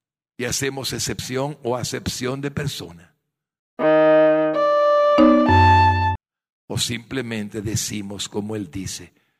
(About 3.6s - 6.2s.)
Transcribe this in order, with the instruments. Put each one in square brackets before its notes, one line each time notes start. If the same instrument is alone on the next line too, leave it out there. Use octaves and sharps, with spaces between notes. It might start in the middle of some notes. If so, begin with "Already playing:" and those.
[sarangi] D#3
D5
[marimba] B3 D#4 C#5
[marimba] F#2 [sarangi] A5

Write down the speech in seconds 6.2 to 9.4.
O simplemente decimos como Él dice,